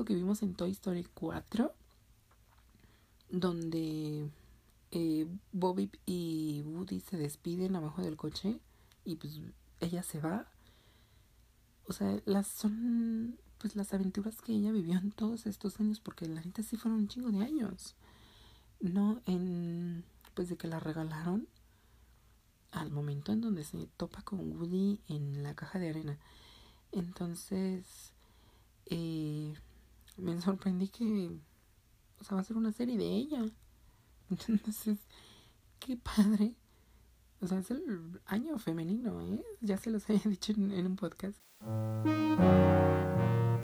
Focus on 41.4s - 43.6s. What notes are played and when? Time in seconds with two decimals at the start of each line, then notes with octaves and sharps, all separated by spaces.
41.63 A2
42.05 D#4
42.38 F#2 D#3 F#3
43.16 A#2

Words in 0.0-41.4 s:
que vimos en Toy Story 4 donde eh, Bobby y Woody se despiden abajo del coche y pues ella se va. O sea las son pues las aventuras que ella vivió en todos estos años porque la neta sí fueron un chingo de años. No en pues de que la regalaron al momento en donde se topa con Woody en la caja de arena. Entonces, eh, me sorprendí que, o sea, va a ser una serie de ella. Entonces, qué padre. O sea, es el año femenino, ¿eh? Ya se los había dicho en, un podcast.